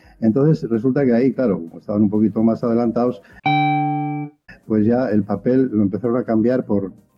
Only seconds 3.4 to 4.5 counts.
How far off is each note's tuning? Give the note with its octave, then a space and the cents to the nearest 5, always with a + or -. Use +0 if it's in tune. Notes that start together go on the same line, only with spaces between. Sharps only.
D3 +0 G5 -25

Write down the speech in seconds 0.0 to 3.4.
Entonces resulta que ahí, claro, como estaban un poquito más adelantados,